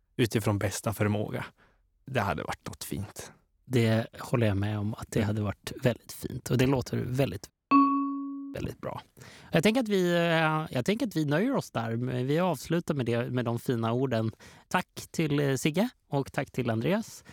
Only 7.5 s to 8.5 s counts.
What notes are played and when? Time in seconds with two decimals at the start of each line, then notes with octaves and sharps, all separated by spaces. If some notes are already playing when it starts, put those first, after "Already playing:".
7.71 C#4